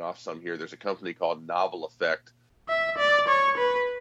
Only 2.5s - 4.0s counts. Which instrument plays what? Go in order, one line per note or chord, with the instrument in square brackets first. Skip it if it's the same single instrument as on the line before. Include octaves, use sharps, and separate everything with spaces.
[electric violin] E5
D5
C#5
B4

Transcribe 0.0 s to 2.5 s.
off some here. There's a company called Novel Effect,